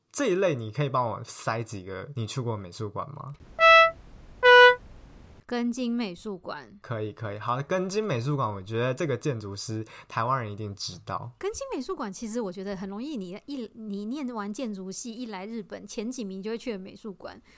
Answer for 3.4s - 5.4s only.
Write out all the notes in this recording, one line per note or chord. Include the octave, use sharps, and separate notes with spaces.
E5
B4